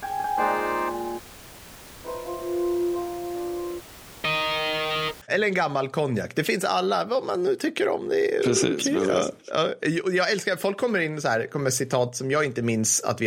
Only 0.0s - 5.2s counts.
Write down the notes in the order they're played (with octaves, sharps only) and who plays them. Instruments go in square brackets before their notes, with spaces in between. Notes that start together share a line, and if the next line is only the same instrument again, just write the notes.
[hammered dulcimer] G5 G#5
G5 G#5
[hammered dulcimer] A#2 G#3 [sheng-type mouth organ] D#4 C5 D5
[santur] D#4 B4 C5 E5
F3
F4
C5 F5 G5
D4
[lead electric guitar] A#4 D#5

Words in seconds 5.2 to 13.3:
Eller en gammal konjak. Det finns alla, vad man nu tycker om. Det Precis. Okay. Jag älskar, folk kommer in så här, kommer citat som jag inte minns att vi